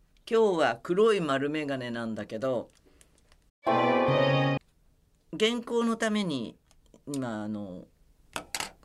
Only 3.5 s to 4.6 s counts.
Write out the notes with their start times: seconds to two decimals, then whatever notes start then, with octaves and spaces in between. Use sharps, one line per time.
3.67 B2 A3 C4 E4 G#4 B4 D5
4.08 C#3 A#3 C#4 D#5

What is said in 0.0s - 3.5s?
今日は黒い丸眼鏡なんだけど